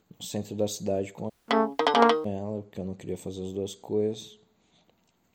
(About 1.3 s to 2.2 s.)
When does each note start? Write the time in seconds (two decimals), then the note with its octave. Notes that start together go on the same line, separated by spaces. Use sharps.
1.50 C#3 A3
1.79 D#3
1.87 D3
1.94 C#3 A#3
2.02 D3
2.09 D#3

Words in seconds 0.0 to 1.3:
no centro da cidade com